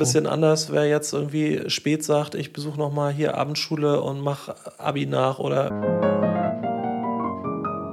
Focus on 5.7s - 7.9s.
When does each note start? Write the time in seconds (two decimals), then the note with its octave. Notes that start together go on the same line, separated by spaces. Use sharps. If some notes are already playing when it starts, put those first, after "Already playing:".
Already playing: G#2
5.82 F3 G#3 C5
6.02 G#2 C#5
6.23 F3 G#3 D#5
6.35 F5
6.43 A#2 E5
6.63 G3 F5
6.66 A#3
6.77 G5
6.83 A#2 F#5
7.03 G3 A#3 B5
7.20 C#6
7.24 F#2 C6
7.44 C#3 E3 G#3 D6
7.65 F#2 D#6